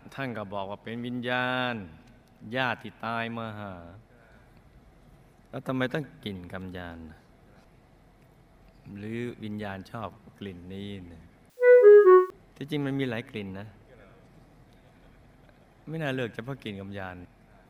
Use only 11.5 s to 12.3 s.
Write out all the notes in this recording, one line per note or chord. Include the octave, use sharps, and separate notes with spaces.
B4
G#4
F#4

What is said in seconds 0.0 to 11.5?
ท่านก็บอกว่าเป็นวิญญาณญาติตายมาหาแล้วทำไมต้องกลิ่นกำยานหรือวิญญาณชอบกลิ่นนี้นะ